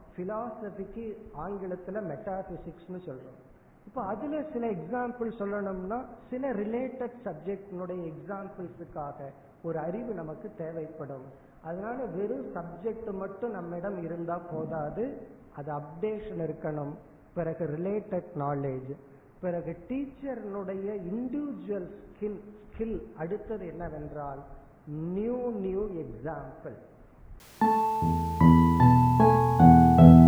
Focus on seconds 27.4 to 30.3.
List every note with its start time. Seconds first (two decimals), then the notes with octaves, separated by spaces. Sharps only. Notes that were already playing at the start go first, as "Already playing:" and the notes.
27.61 A3 A5
28.02 E2
28.40 E2 B5
28.80 B2 A5
29.20 A3 G#5
29.60 E2 F#5
29.98 E2 E5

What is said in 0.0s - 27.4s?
பிலாசபிக்கு ஆங்கிலத்துல மெட்டாபிசிக்ஸ்னு சொல்றோம். இப்போ அதுல சில எக்ஸாம்பிள் சொல்லணும்னா சில ரிலேட்டட் சப்ஜெக்டினுடைய எக்ஸாம்பிள்ஸுக்காக ஒரு அறிவு நமக்கு தேவைப்படும். அதனால வெறும் சப்ஜெக்ட் மட்டும் நம்மிடம் இருந்தா போதாது. அது அப்டேஷன் இருக்கணும். பிறகு ரிலேட்டட் நாலேஜ் பிறகு டீச்சர்னுடைய இண்டிவிஜுவல் ஸ்கில் ஸ்கில் அடுத்தது என்னவென்றால் நியூ நியூ எக்ஸாம்பிள்